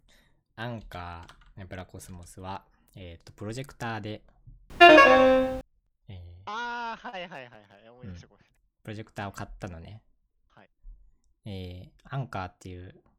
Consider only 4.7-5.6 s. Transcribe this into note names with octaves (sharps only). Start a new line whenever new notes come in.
F4
D#4
C#5
C4